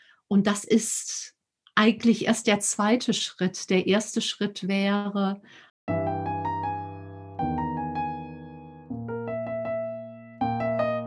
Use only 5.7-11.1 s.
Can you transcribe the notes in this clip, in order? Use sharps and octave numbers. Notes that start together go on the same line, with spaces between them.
G2 E3 E5
G5
G#5
A#5
G#5
E2 D#3 G5
A#5
G#5
G#5
A#2
A#4
E5
E5
E5
A#2 G5
E5
D#5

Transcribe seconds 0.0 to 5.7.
Und das ist eigentlich erst der zweite Schritt. Der erste Schritt wäre,